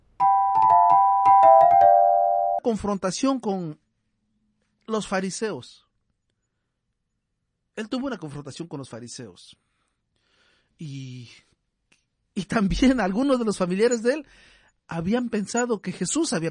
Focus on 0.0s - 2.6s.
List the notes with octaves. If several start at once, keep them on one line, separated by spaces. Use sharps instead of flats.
G5 B5
A5
B5
F5 A5
G5 B5
G5 B5
E5 G5
F5
G5
D5 F5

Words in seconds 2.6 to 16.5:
confrontación con los fariseos. Él tuvo una confrontación con los fariseos. Y, y también algunos de los familiares de él habían pensado que Jesús había